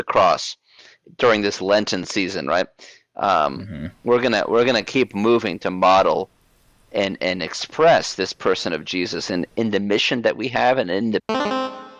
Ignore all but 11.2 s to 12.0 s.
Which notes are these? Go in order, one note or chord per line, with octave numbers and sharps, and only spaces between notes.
A3
C4
D4
G#3
C4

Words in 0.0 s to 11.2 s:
the cross during this Lenten season, right? Um, We're gonna we're gonna keep moving to model and and express this person of Jesus in in the mission that we have and in the